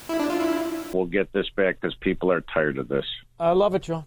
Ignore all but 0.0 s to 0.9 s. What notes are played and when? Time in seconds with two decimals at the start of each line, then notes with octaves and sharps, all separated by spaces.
0.09 E4
0.20 D4
0.30 F4
0.40 E4